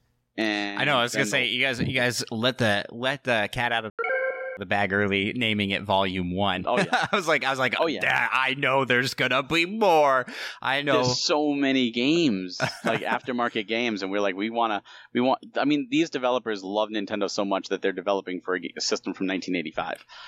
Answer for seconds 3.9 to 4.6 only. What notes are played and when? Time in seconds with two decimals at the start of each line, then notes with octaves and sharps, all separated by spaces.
3.99 A#4
4.04 F#5
4.09 C5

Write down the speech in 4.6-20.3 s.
the bag early, naming it Volume One. Oh, yeah. I was like, I was like, Oh, yeah. I know there's gonna be more. I know. There's so many games, like aftermarket games, and we're like, we want to, we want. I mean, these developers love Nintendo so much that they're developing for a, system from 1985,